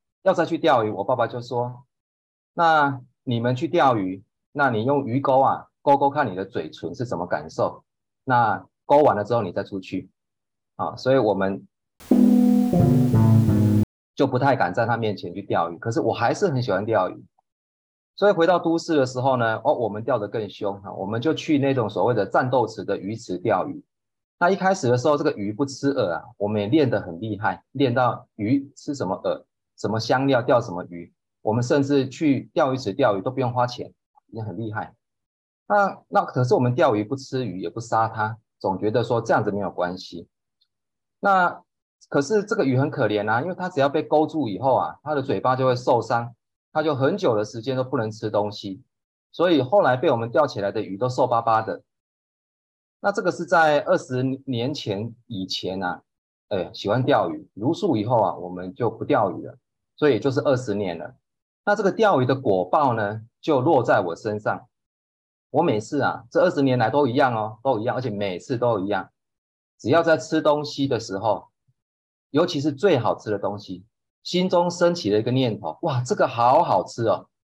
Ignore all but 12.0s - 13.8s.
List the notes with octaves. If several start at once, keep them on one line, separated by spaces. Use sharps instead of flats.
G#3 B3
F3
B2 D3
A2 C#3
G#2 B2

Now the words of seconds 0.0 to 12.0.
要再去钓鱼，我爸爸就说：“那你们去钓鱼，那你用鱼钩啊勾勾看你的嘴唇是什么感受。那勾完了之后你再出去。”啊，所以我们